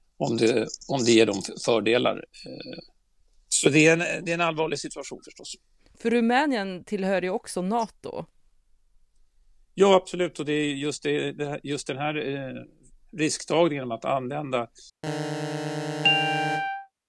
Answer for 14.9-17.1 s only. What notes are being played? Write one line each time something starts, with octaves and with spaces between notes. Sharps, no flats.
D3 D#3
G5 F7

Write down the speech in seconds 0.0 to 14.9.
om det, om det ger dem fördelar. Eh, så det är, en, det är en allvarlig situation förstås. För Rumänien tillhör ju också NATO. Ja, absolut. Och det är just, det, just den här eh, risktagningen med att använda